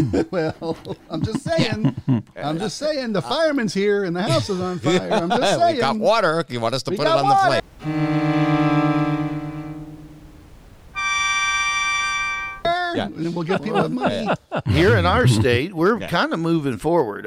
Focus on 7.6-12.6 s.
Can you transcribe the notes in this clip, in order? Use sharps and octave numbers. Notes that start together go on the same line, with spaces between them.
D3 D#3
C5 G5 A#5 D6